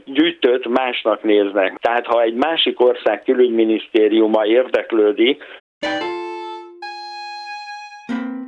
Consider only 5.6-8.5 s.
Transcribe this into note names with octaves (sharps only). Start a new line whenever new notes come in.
D#4 B4 D5 G5
F4 A4
G#5
A#3 C4 B4